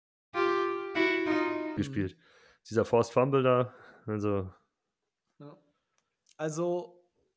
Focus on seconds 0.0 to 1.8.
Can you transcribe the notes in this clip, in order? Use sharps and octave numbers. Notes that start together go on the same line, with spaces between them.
F4 G4
E4 F#4
D#4 F4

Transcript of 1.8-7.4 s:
gespielt. Dieser Forced Fumble da, also Ja. Also,